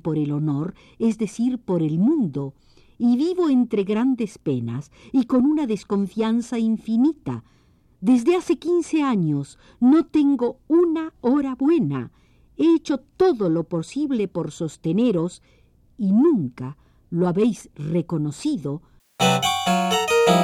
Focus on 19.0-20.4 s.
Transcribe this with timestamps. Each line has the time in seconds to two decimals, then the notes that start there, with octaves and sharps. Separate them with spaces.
19.20 C3 F#3 C4 D4 B4 A5
19.43 F#5 G5 C#6 D6
19.66 F#3 F4 C#5
19.91 A4 F#5 A#5
20.08 A#4 D#5
20.27 F3 G3 D#4 E4